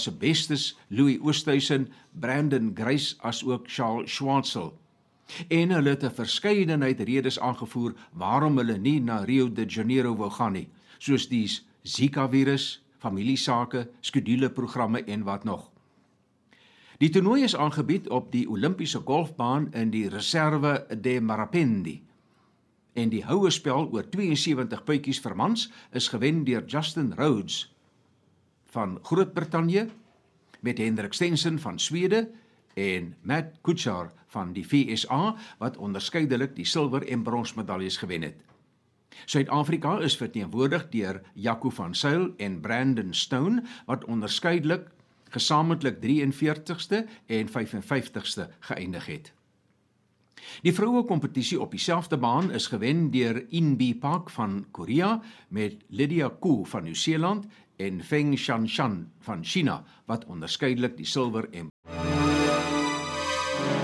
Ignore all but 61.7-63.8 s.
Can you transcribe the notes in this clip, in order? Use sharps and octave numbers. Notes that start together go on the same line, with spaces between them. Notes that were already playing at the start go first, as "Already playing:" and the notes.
E2 D3 D4 D#6
B5 D6 B6
C5 D5 B5 C#6 D#6 G6
C#3 E3 F#3 G#3 C#4 D4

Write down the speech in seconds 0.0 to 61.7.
se bestes Louis Oosthuizen, Brandon Grace as ook Charles Schwartzel. En hulle het 'n verskeidenheid redes aangevoer waarom hulle nie na Rio de Janeiro wou gaan nie, soos die Zika virus, familiesake, skeduleprogramme en wat nog. Die toernooi is aangebied op die Olimpiese golfbaan in die Reserve de Marapendi. En die houe spel oor 72 puitjies vir mans is gewen deur Justin Rhodes van Groot-Brittanje met Hendrik Stenson van Swede en Matt Kuchar van die FSA wat onderskeidelik die silwer en brons medaljes gewen het. Suid-Afrika is verteenwoordig deur Jaco van Sail en Brandon Stone wat onderskeidelik gesamentlik 43ste en 55ste geëindig het. Die vroue kompetisie op dieselfde baan is gewen deur Inbi Park van Korea met Lydia Koo van Nieu-Seeland en Feng Shanshan van China wat onderskeidelik die silwer en